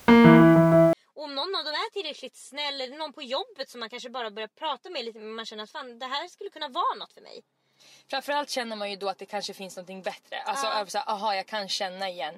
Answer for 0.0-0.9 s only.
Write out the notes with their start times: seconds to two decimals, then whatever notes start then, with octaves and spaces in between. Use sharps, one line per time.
0.08 A#3
0.24 E3
0.39 E4
0.56 E3
0.72 E4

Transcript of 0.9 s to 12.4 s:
Och om någon av dem är tillräckligt snäll eller någon på jobbet som man kanske bara börjar prata med lite men man känner att fan det här skulle kunna vara något för mig. Framförallt känner man ju då att det kanske finns någonting bättre. Alltså, Ja. ja. aha jag kan känna igen.